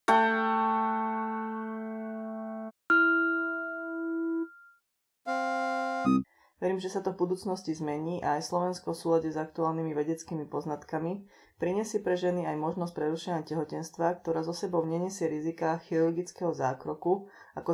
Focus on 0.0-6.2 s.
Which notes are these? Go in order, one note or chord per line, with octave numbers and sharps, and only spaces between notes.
A3 F#5 G5
E4 F6
C4 F5
C2 D#6